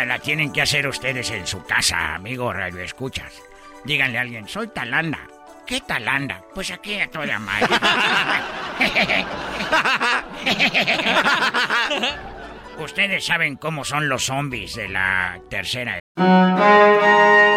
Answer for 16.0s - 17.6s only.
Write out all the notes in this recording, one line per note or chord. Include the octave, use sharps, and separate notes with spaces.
F#3
G#3
G#3 A#5